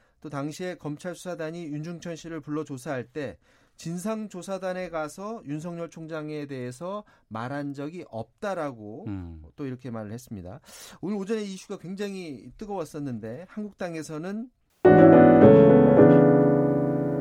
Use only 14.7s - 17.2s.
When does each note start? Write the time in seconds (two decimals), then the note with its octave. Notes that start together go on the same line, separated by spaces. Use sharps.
14.85 A1 G#2 E3 D4 F#4
14.98 C#4 E4
15.13 B3 D4
15.41 C#2 C#3 E3 A3 C#4
15.69 B3
15.87 C#4
15.97 C#3 E3 B3 D4